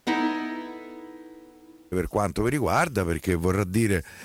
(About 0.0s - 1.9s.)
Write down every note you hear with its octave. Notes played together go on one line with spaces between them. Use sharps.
B3 D#4 E4 A4